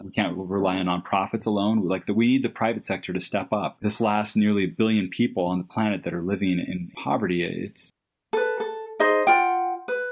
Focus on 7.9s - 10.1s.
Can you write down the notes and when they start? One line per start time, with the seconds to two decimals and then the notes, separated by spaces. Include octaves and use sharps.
8.33 A4 B4
8.60 A4
8.99 D#4 G#4 C5 D#5
9.27 F4 F#5 G5
9.88 B4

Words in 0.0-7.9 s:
We can't rely on nonprofits alone. Like the, we need the private sector to step up. This last nearly a billion people on the planet that are living in poverty, it's